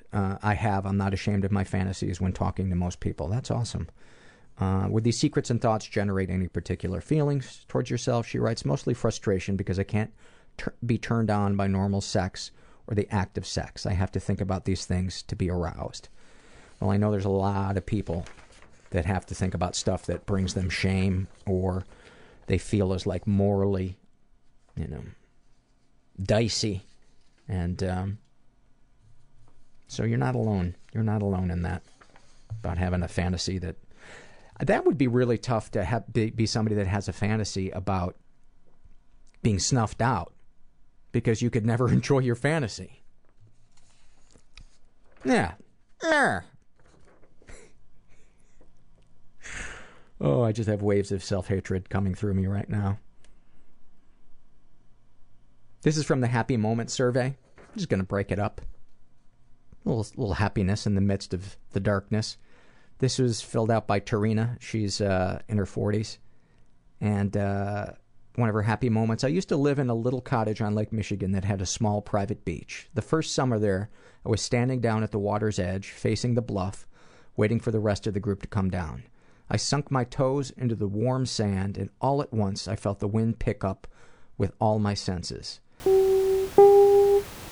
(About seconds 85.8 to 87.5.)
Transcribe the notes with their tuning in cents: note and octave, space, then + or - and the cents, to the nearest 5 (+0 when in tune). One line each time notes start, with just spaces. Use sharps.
G4 -40
G4 +40